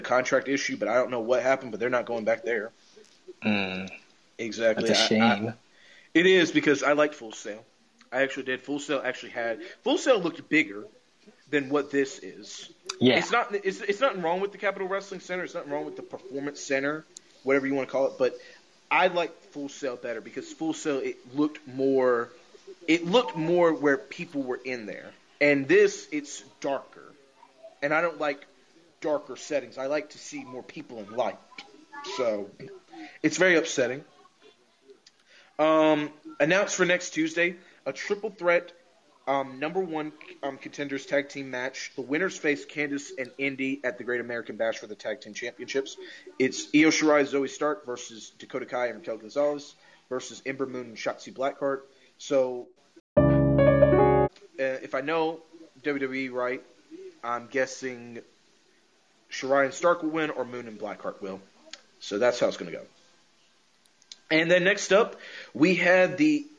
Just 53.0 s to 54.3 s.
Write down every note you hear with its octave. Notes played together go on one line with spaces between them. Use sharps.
C#2 C#3 E3 D5
C#5
D5
D5
F#4
G#4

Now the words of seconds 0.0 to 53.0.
a contract issue, but I don't know what happened. But they're not going back there. Mm, Exactly. that's a shame. it is because I like Full Sail. I actually did. Full Sail actually had Full Sail looked bigger than what this is. yeah. It's not. It's, it's nothing wrong with the Capitol Wrestling Center. It's nothing wrong with the Performance Center, whatever you want to call it. But I like Full Sail better because Full Sail it looked more. It looked more where people were in there, and this it's darker, and I don't like darker settings. I like to see more people in light, so it's very upsetting. Um, announced for next Tuesday a triple threat um, number one um, contenders tag team match. The winners face Candice and Indy at the Great American Bash for the tag team championships. It's Io Shirai, Zoe Stark versus Dakota Kai and Raquel Gonzalez versus Ember Moon and Shotzi Blackheart. So,